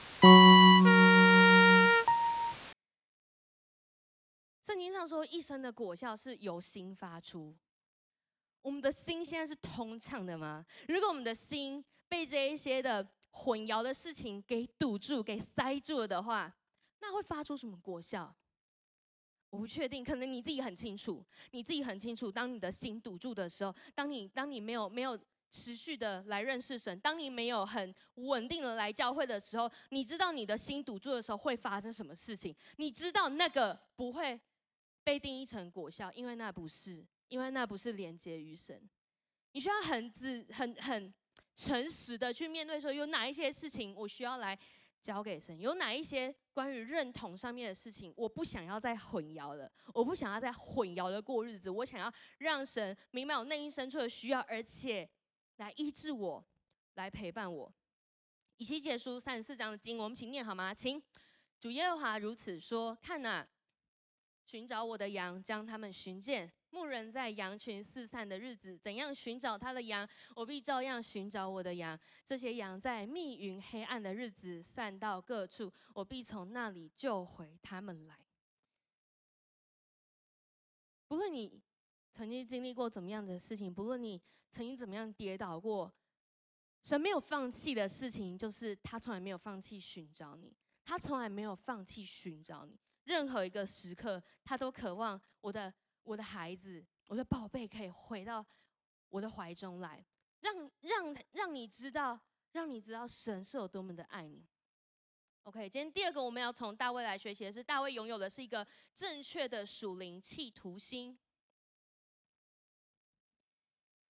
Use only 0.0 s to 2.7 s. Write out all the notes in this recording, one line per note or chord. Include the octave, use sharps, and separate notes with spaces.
F#3 B5 C#6
A#4
A#5